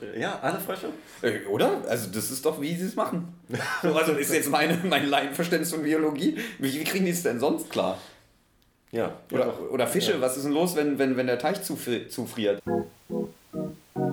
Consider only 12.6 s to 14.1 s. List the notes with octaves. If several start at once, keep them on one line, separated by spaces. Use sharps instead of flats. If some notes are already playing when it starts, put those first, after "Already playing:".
G#2 F3 B3 F4 G#4
F3 G#3 B3
D#3 F#3 A#3 D#4
C#3 F#3 A#3 D#4 F#4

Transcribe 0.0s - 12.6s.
Ja, alle Frösche? Äh, Oder? Also das ist doch, wie sie es machen. So, also ist jetzt meine, mein Laienverständnis von Biologie. Wie, wie kriegen die es denn sonst klar? Ja. Oder, ja. oder Fische, Ja. was ist denn los, wenn, wenn, wenn der Teich zufri- zufriert?